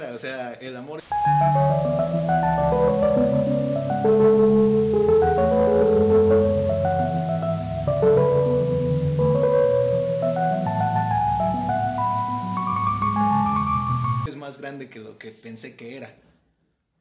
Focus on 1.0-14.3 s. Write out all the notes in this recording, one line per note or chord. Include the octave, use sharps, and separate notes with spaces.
D2 G#5
D3 G#5
F#3 E5
D2 C#5
E3 D5
B3 D5
E3 E5
E3
C#2 F#5
C#2 A5
C#2 D5
G#3 B4
C#3 C#5
E2 D5
B3
C#3
C#4
C#4
G#2 E5
G#3 F#5
G#3 A4
C#3 A4
G#3
C#3
E2
E2
E2 G#4
E2 A4
E2 F#5
A3 C#5
A3 B4
E2 G#4
G#3 A4
F#2
B3 A4
F#2
C#5
D2
C#3
E3 E5
E3 F#5
B3
E3
G#2 E5
G#2 E5
D2
D2
C#3 D5
F#3 A4
C#3 B4
E2
B3
E3
E2
D3
E2
A3 B4
B3 C#5
B4
E2 C#5
B2
B2
E3
E3
B3 E5
E3 F#5
F#3
A2 A5
A2 F#5
A2 A5
C#2 G#5
C#2
F#3 E5
B3
A2 F#5
A2
A2 B5
A2
B3
F#3
F#3 C#6
D6
G#2 C#6
C#2 D6
G#3 C#6
G#3 G#5
C#3 A5
E2 D6
E2 C#6
D6
B2
B2
A2 C#6